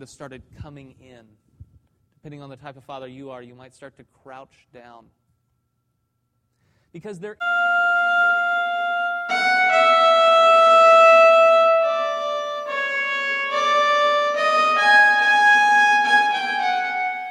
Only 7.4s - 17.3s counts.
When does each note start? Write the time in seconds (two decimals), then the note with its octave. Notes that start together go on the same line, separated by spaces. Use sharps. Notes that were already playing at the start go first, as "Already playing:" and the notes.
Already playing: F5
9.29 F#5
9.71 E5
11.82 D5
12.67 C#5
13.51 D5
14.35 D#5
14.78 G#5
15.20 G#5
16.05 G#5
16.32 G5
16.61 F#5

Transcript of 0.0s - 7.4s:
have started coming in. Depending on the type of father you are, you might start to crouch down. Because there